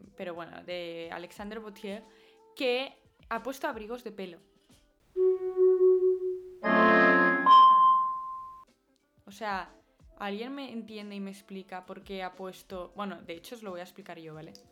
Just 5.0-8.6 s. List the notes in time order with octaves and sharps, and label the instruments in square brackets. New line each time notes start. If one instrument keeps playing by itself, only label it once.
[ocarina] F#4
[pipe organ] F#3 C#4 G#6 [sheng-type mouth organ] A3 D#5 C6 [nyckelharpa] C4 F4
[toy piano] C6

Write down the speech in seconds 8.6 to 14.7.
O sea, ¿alguien me entiende y me explica por qué ha puesto... Bueno, de hecho os lo voy a explicar yo, ¿vale?